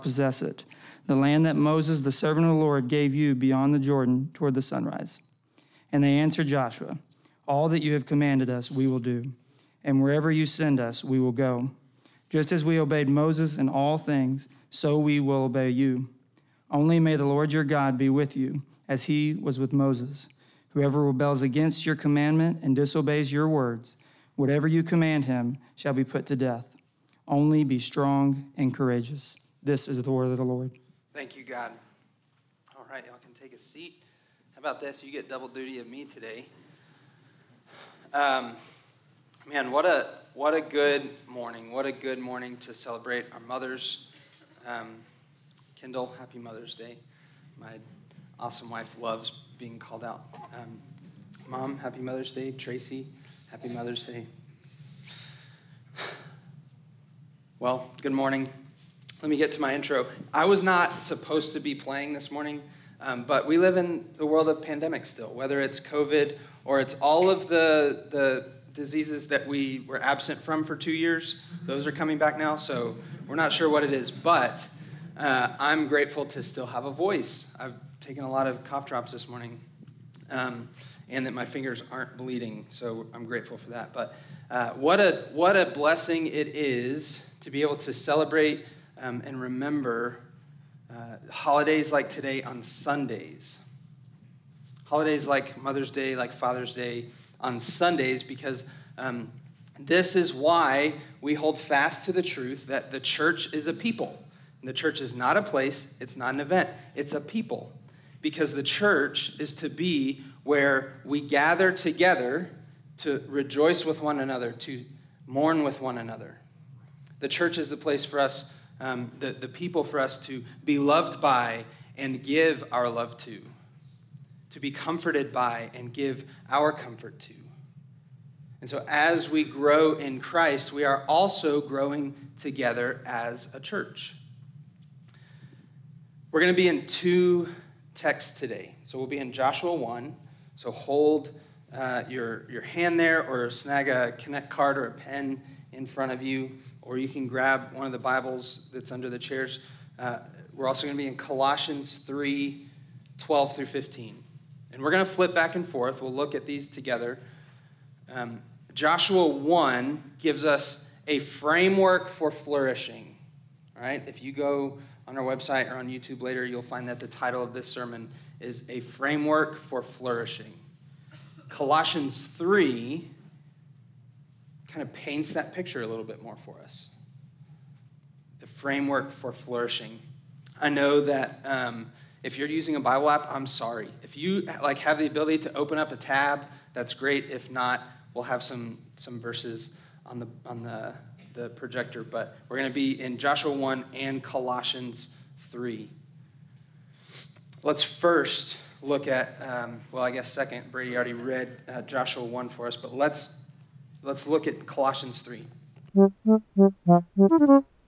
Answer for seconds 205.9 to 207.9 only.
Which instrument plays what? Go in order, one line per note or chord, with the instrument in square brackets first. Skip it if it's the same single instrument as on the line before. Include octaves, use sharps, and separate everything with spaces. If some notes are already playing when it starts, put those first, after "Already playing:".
[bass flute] G3
A3
G3
F3
G3
E4
D4
C#4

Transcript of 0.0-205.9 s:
possess it, the land that Moses, the servant of the Lord, gave you beyond the Jordan toward the sunrise. And they answered Joshua, All that you have commanded us, we will do, and wherever you send us, we will go. Just as we obeyed Moses in all things, so we will obey you. Only may the Lord your God be with you, as he was with Moses. Whoever rebels against your commandment and disobeys your words, whatever you command him, shall be put to death. Only be strong and courageous. This is the word of the Lord. Thank you, God. All right, y'all can take a seat. How about this? You get double duty of me today. Um, man, what a what a good morning! What a good morning to celebrate our mothers. Um, Kendall, happy Mother's Day. My awesome wife loves being called out. Um, Mom, happy Mother's Day. Tracy, happy Mother's Day. Well, good morning. Let me get to my intro. I was not supposed to be playing this morning, um, but we live in the world of pandemic still, whether it's COVID or it's all of the, the diseases that we were absent from for two years. Those are coming back now, so we're not sure what it is, but uh, I'm grateful to still have a voice. I've taken a lot of cough drops this morning. Um, and that my fingers aren't bleeding, so I'm grateful for that. But uh, what a what a blessing it is to be able to celebrate um, and remember uh, holidays like today on Sundays. Holidays like Mother's Day, like Father's Day on Sundays, because um, this is why we hold fast to the truth that the church is a people. And the church is not a place, it's not an event, it's a people. Because the church is to be where we gather together to rejoice with one another, to mourn with one another. The church is the place for us, um, the, the people for us to be loved by and give our love to, to be comforted by and give our comfort to. And so, as we grow in Christ, we are also growing together as a church. We're going to be in two texts today. So, we'll be in Joshua 1. So, hold uh, your, your hand there or snag a Connect card or a pen in front of you, or you can grab one of the Bibles that's under the chairs. Uh, we're also going to be in Colossians 3 12 through 15. And we're going to flip back and forth. We'll look at these together. Um, Joshua 1 gives us a framework for flourishing. All right? If you go on our website or on YouTube later, you'll find that the title of this sermon is A Framework for Flourishing. Colossians 3 kind of paints that picture a little bit more for us. The framework for flourishing. I know that um, if you're using a Bible app, I'm sorry. If you like have the ability to open up a tab, that's great. If not, we'll have some some verses on the on the the projector. But we're going to be in Joshua one and Colossians three. Let's first look at um, well, I guess second. Brady already read uh, Joshua one for us, but let's let's look at Colossians 3.